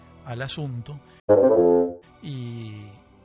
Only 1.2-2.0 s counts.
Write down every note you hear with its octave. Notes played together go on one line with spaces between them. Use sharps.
G#2
G2
C3
A2
F2